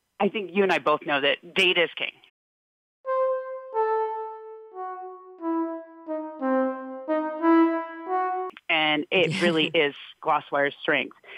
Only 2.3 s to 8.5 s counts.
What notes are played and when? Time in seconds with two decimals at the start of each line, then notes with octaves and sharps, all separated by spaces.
3.07 C5
3.74 A4
4.74 F#4
5.41 E4
6.08 D#4
6.41 C4
7.08 D#4
7.42 E4
8.08 F#4